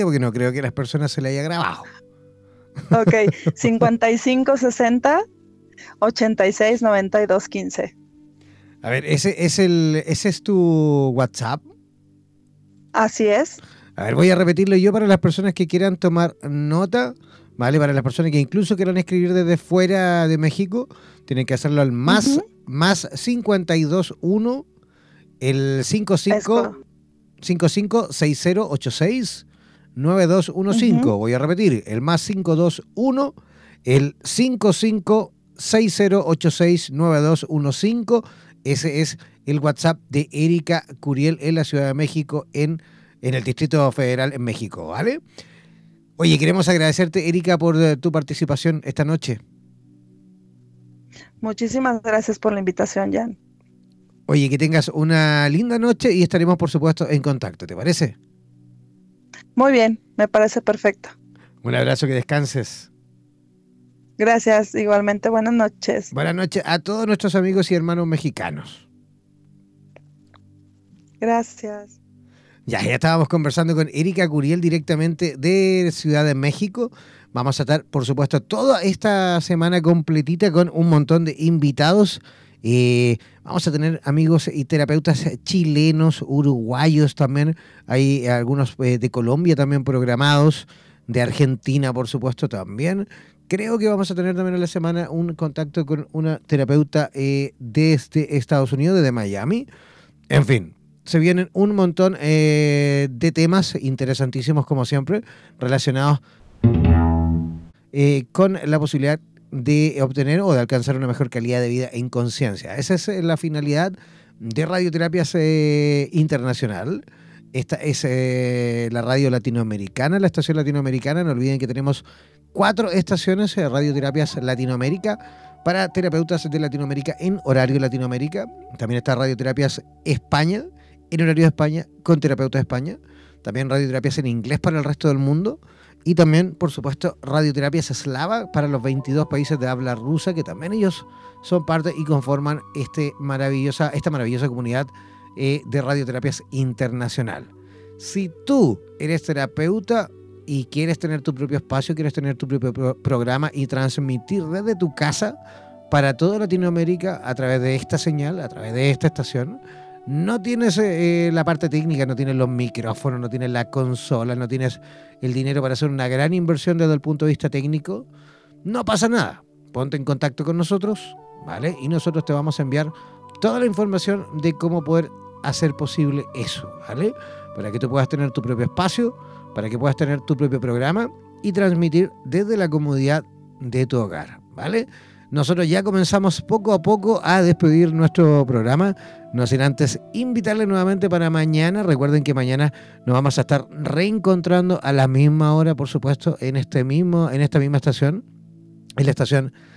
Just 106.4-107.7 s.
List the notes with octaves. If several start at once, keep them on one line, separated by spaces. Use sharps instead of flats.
A#2
E2
E2